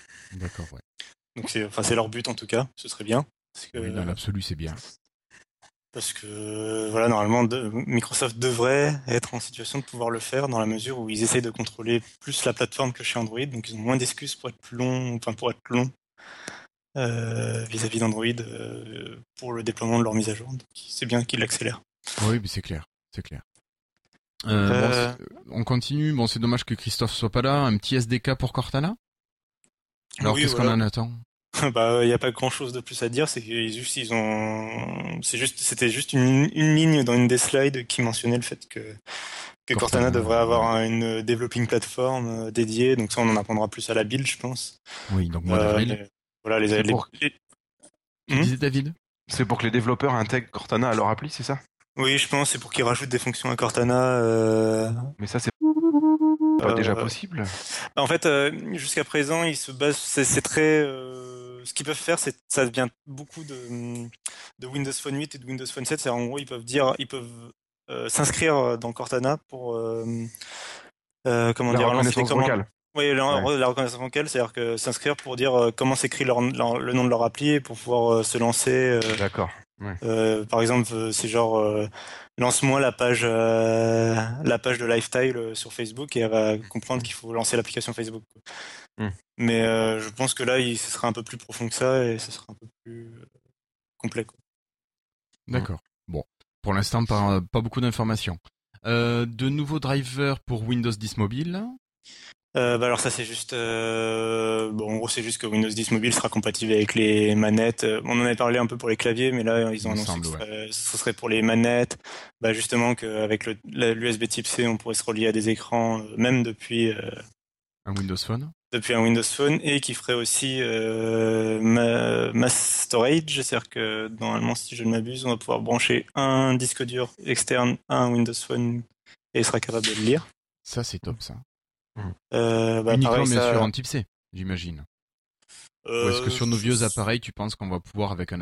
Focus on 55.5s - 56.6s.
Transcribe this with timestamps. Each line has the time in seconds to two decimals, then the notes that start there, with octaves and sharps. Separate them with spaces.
55.62 D#4
55.75 D#4
55.81 E4
55.92 D4
56.01 D#4
56.20 D#4
56.40 D#4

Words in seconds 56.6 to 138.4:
pas Euh, déjà possible En fait, euh, jusqu'à présent, ils se basent, c'est c'est très, euh, ce qu'ils peuvent faire, c'est, ça vient beaucoup de, de Windows Phone 8 et de Windows Phone 7. C'est en gros, ils peuvent dire, ils peuvent s'inscrire dans Cortana pour, euh, euh, comment La dire, reconnaissance vocale. Oui, la, Ouais. la reconnaissance vocale, c'est-à-dire que s'inscrire pour dire comment s'écrit le nom de leur appli et pour pouvoir se lancer. euh, Euh, par exemple, euh, c'est genre euh, lance-moi la page euh, la page de Lifestyle sur Facebook et elle va comprendre qu'il faut lancer l'application Facebook. Hmm. Mais euh, je pense que là, il, ce sera un peu plus profond que ça et ce sera un peu plus complet. Quoi. D'accord. Bon, pour l'instant, pas, pas beaucoup d'informations. Euh, de nouveaux drivers pour Windows 10 mobile. Euh, bah alors ça c'est juste euh, bon en gros c'est juste que Windows 10 mobile sera compatible avec les manettes. Euh, On en avait parlé un peu pour les claviers mais là ils ont annoncé semble, que ce serait, ce serait pour les manettes. Bah justement qu'avec l'USB Type C on pourrait se relier à des écrans euh, même depuis euh, Un Windows Phone. depuis un Windows Phone et qui ferait aussi euh, ma, mass storage, c'est-à-dire que normalement si je ne m'abuse on va pouvoir brancher un disque dur externe à un Windows Phone et il sera capable de le lire. Ça, c'est top, ça. Euh, bah, Uniquement, pareil, bien ça- sûr, en type C, j'imagine. Ou est-ce que euh, sur nos vieux appareils, tu penses qu'on va pouvoir, avec un